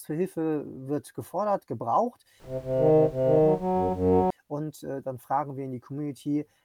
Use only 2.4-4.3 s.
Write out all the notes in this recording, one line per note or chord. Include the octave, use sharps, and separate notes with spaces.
C3
C3
D#3
C3
C3
D#3
F#3
F#3
F#2
F#2
F#3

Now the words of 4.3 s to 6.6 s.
und äh, dann fragen wir in die Community,